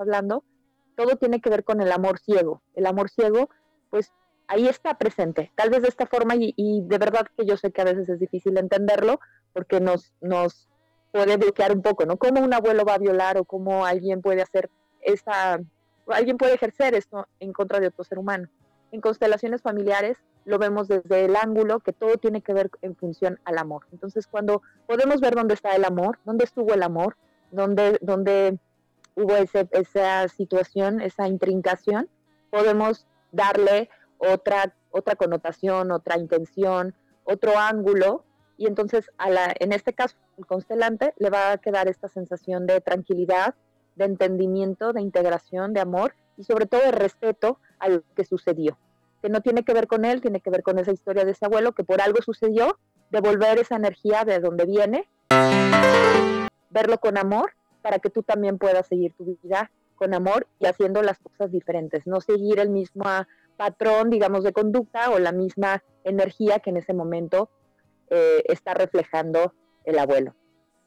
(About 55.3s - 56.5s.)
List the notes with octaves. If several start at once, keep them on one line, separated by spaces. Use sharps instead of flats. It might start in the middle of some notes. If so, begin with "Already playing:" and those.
C3 E5
G3
G2 E5
C5
G2 A#4
A4
A3 G4